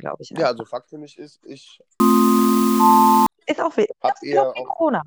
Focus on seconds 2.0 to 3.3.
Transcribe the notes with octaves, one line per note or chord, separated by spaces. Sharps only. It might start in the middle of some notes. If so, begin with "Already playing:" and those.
Already playing: A3 C4 F4 C6 D#6
A5 C6